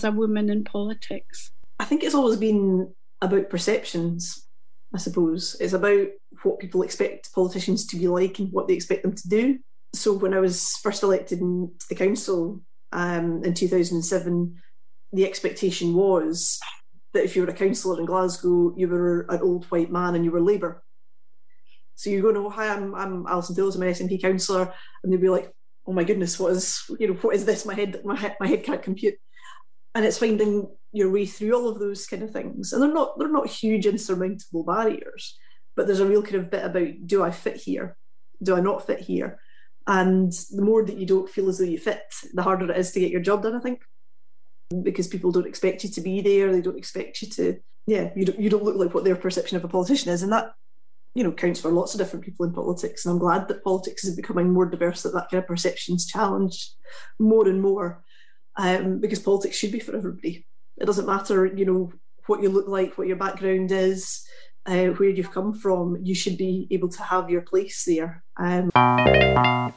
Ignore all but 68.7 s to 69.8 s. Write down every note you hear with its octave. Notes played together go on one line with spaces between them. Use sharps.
B2 G5
D#5
C2 F5
D#5
F5
B2
F5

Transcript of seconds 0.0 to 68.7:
a woman in politics? I think it's always been about perceptions. I suppose it's about what people expect politicians to be like and what they expect them to do. So when I was first elected to the council, um, in 2007, the expectation was that if you were a councillor in Glasgow, you were an old white man and you were Labour. So you go, no, hi, I'm, I'm Alison Dawes, I'm an SNP councillor, and they'd be like, oh my goodness, what is, you know, what is this? My head, my head, my head can't compute. And it's finding your way through all of those kind of things, and they're not, they're not huge insurmountable barriers, but there's a real kind of bit about, do I fit here? Do I not fit here? And the more that you don't feel as though you fit, the harder it is to get your job done, I think. Because people don't expect you to be there, they don't expect you to, yeah, you don't, you don't look like what their perception of a politician is. And that, you know, counts for lots of different people in politics. And I'm glad that politics is becoming more diverse, that that kind of perception's challenged more and more. Um, because politics should be for everybody. It doesn't matter, you know, what you look like, what your background is, uh, where you've come from, you should be able to have your place there um,